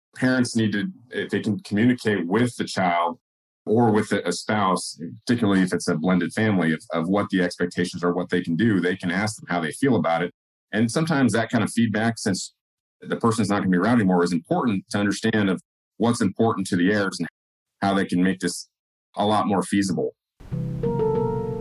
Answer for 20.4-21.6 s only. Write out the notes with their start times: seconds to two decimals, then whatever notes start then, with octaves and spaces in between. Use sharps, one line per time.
20.52 C3 E3 G3
20.83 C#3 F#3 A#3 A#4
20.99 A4
21.15 B2 F#3 A#3 A#4